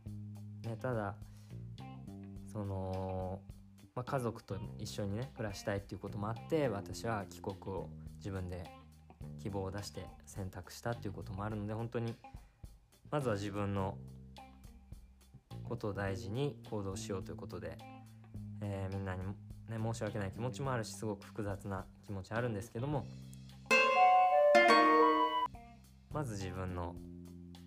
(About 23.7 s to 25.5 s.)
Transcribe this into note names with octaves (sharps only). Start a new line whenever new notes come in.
C5 C#5
F#5
D5
F4
D#4 A#4 C#6
B5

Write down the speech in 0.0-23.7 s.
ね、ただその、まあ、家族と一緒にね暮らしたいっていうこともあって私は帰国を自分で希望を出して選択したっていうこともあるので本当にまずは自分のことを大事に行動しようということで、えー、みんなに、ね、申し訳ない気持ちもあるしすごく複雑な気持ちあるんですけども